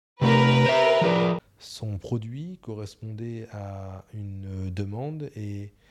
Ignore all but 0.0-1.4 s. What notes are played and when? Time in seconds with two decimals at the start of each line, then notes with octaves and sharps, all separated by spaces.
0.21 C3 A3 A#4 B4
0.66 C5 E5
1.01 F3 G#4 D5